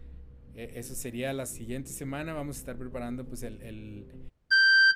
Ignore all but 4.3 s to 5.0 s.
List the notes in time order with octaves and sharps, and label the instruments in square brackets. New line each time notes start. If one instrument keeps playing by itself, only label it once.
[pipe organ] G6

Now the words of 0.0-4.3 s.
e, eso sería la siguiente semana. Vamos a estar preparando pues el,